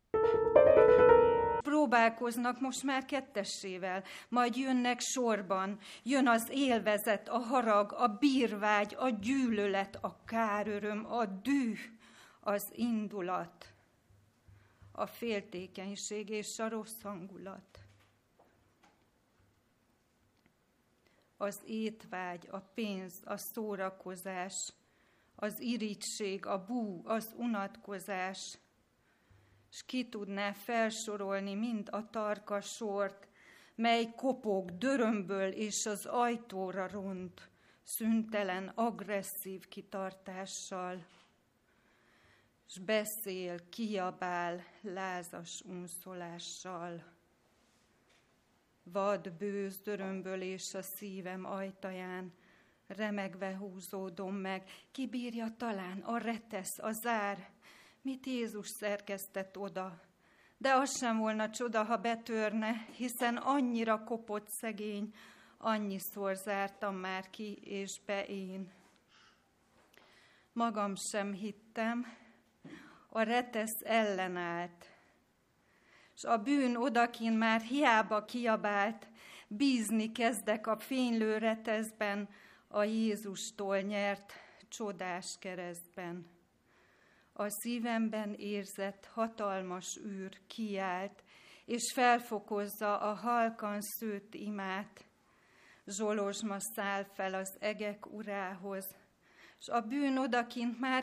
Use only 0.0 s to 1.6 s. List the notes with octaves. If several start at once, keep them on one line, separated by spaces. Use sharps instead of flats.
A4
A#4
A4
A#4
C5 D5
C#5 D#5
A4 B4
A4 B4
A4 B4
A#4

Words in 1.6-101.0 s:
próbálkoznak most már kettessével, majd jönnek sorban, jön az élvezet, a harag, a bírvágy, a gyűlölet, a káröröm, a düh, az indulat a féltékenység és a rossz hangulat. Az étvágy, a pénz, a szórakozás, az irítség, a bú, az unatkozás, és ki tudná felsorolni mind a tarka sort, mely kopog, dörömböl és az ajtóra ront, szüntelen, agresszív kitartással s beszél, kiabál lázas unszolással. Vad bőz dörömbölés a szívem ajtaján, remegve húzódom meg, kibírja talán a retesz, a zár, mit Jézus szerkesztett oda. De az sem volna csoda, ha betörne, hiszen annyira kopott szegény, annyiszor zártam már ki, és be én. Magam sem hittem, a retesz ellenállt. És a bűn odakin már hiába kiabált, bízni kezdek a fénylő reteszben, a Jézustól nyert csodás keresztben. A szívemben érzett hatalmas űr kiált, és felfokozza a halkan szőtt imát. Zsolozsma száll fel az egek urához, és a bűn odakint már